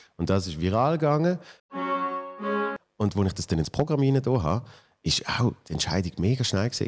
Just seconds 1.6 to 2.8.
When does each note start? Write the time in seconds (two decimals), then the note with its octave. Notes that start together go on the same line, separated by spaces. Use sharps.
1.74 F#3 C#4 C#5
2.38 G#3 C#4